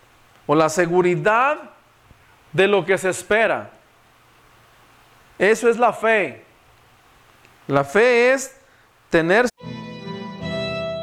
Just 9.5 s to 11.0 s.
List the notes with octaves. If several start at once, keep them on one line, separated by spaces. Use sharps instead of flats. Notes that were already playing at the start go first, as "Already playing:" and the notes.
E2 B2 A3 B4
A2 E3 G3
E2 C3 G3 E5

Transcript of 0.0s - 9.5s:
o la seguridad de lo que se espera. Eso es la fe. La fe es tener